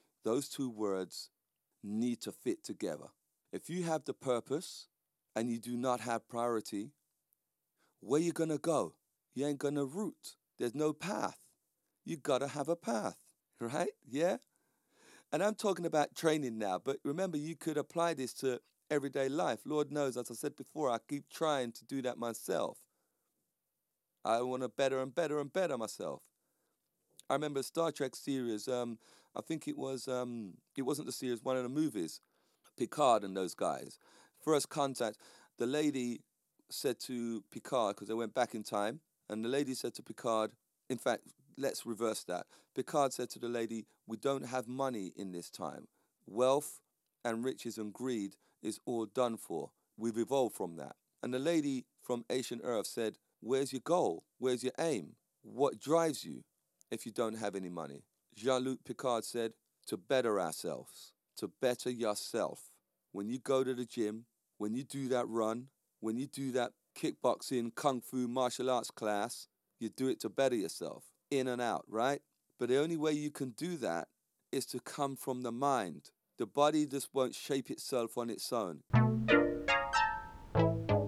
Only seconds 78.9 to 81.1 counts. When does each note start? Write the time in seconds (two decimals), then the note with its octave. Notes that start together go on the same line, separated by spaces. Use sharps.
78.94 B2 A3
79.28 D4 F4 A#4 B4 D5 D#5
79.68 C#5 F5 G#5 A#5 D#6
79.93 A5 A#5 E6 G6
80.55 A2 E3 E4
80.89 G#2 G#3 D4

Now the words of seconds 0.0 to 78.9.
Those two words need to fit together. If you have the purpose and you do not have priority, where you going to go? you ain't gonna root. There's no path. You gotta have a path, right? Yeah? And I'm talking about training now, but remember, you could apply this to everyday life. Lord knows, as I said before, I keep trying to do that myself. I want to better and better and better myself. I remember a Star Trek series. Um, I think it was. Um, it wasn't the series. One of the movies. Picard and those guys. First contact. The lady said to Picard because they went back in time, and the lady said to Picard. In fact, let's reverse that. Picard said to the lady, "We don't have money in this time. Wealth and riches and greed is all done for. We've evolved from that." And the lady from ancient Earth said, "Where's your goal? Where's your aim? What drives you?" if you don't have any money. Jean Luc Picard said, to better ourselves, to better yourself. When you go to the gym, when you do that run, when you do that kickboxing, kung fu, martial arts class, you do it to better yourself, in and out, right? But the only way you can do that is to come from the mind. The body just won't shape itself on its own.